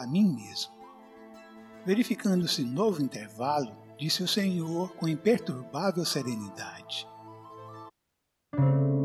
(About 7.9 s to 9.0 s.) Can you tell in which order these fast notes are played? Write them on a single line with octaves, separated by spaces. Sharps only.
D4 C#3 C4 A3